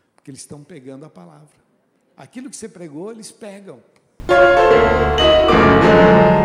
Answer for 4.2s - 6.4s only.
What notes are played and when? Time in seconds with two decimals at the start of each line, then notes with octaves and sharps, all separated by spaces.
4.29 F4 C#5 F5
4.57 A4 C5
4.70 D2 A#3
5.18 E4 F#4 D#5 F#7
5.48 F#1 C#3 F3 A3 A#3 D6
5.81 D3 F3 F#3 G#3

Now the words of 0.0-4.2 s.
Porque eles estão pegando a palavra. Aquilo que você pregou, eles pegam.